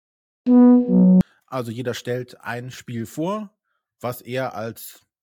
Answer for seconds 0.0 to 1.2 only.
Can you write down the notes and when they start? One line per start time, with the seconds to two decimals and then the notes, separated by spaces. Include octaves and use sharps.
0.47 B3
0.89 F#3